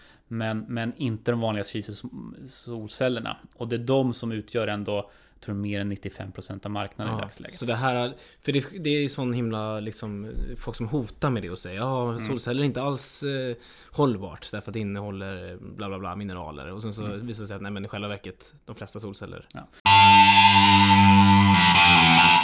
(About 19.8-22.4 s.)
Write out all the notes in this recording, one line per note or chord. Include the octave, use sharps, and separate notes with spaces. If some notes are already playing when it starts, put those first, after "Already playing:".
G2
F2
F2
E2
F2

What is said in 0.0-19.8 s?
Men, men inte de vanliga kiselsolcellerna. Och det är de som utgör ändå, tror mer än 95% av marknaden i Ja, dagsläget. så det här, för det, det är ju sån himla liksom, folk som hotar med det och säger ja, Mm. solceller är inte alls eh, hållbart därför att det innehåller bla bla bla mineraler och sen så Mm. visar det sig att nej men i själva verket de flesta solceller